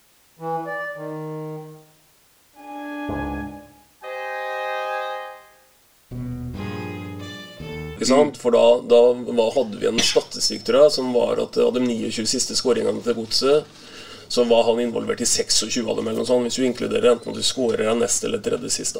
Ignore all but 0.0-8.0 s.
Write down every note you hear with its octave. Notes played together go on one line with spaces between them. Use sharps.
E3
D5
D#3
D4 G#5
C#2 G#2
G4 C5 D#5 G#5
D#1 B2
G2 A#2 F3 G#4
D5
D#2 A4